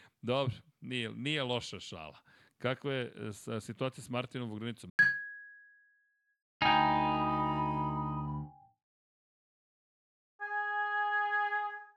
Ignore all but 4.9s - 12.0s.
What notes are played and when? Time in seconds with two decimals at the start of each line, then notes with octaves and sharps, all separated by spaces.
4.99 G#6
6.62 D2 D#4 G5 G#5 B5
10.41 G#4 G#5